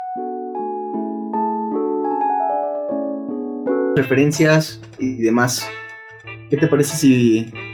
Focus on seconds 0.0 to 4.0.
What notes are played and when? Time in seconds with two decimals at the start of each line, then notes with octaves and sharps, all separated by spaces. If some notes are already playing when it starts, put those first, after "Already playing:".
Already playing: F#5
0.16 B3 D4 F#4 A4
0.55 A3 D4 F#4 A4 G#5
0.93 A3 C#4 E4 G#4
1.33 A3 E4 G#4 A5
1.72 D4 F#4 A4
2.05 G#5
2.10 C#4 G#4 A5
2.21 G#5
2.30 F#5
2.40 E5
2.49 D4 G#4 D5
2.63 D5
2.75 D5
2.89 A3 C#4 E4 G#4 C#5
3.28 B3 D4 G#4
3.66 C#4 F#4 A4 B4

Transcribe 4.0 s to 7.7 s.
referencias y demás. ¿Qué te parece si,